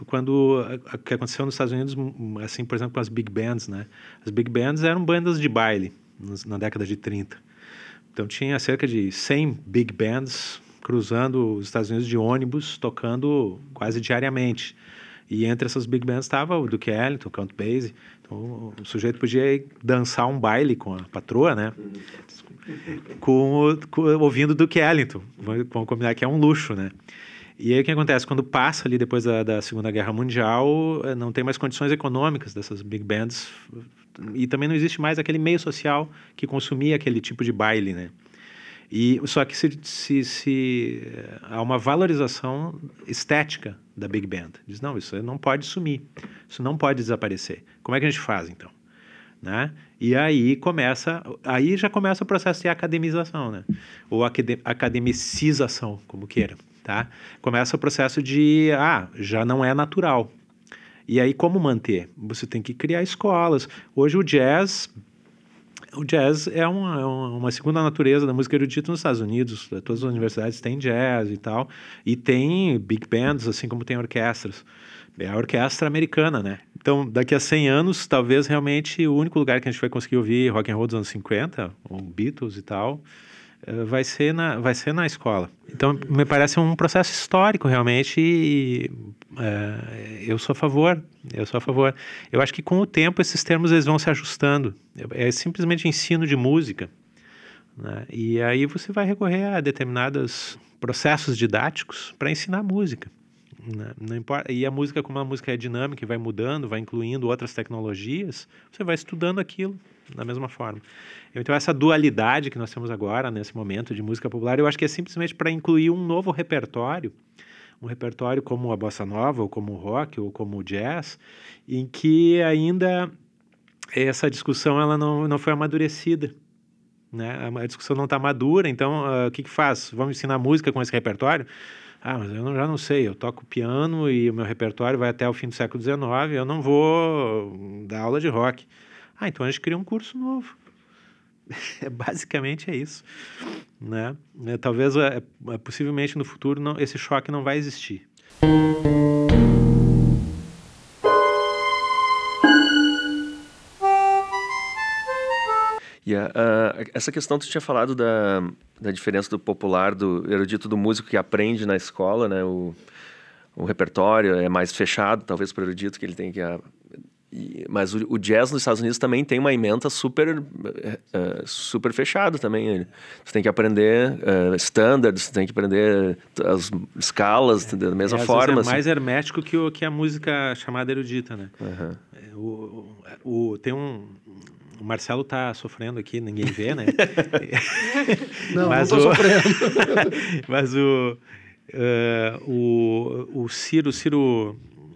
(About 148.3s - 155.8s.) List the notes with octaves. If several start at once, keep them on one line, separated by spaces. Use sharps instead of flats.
D#3
D3
E1 B1 A#3
G#4 B4 D5 C6
D4 F#6
G4
B5
C6
A5
C5
A#5
A4